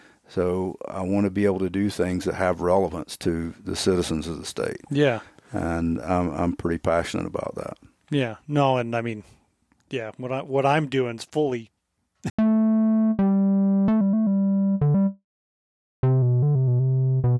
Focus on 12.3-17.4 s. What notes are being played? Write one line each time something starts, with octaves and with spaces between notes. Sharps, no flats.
A3
G3
A3
G3
A3
G3
D3
G3
C3
B2
D3
C3
B2
C3
B2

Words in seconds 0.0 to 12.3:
so I want to be able to do things that have relevance to the citizens of the state, yeah, and I'm I'm pretty passionate about that. Yeah. No, and I mean, yeah. What I what I'm doing is fully.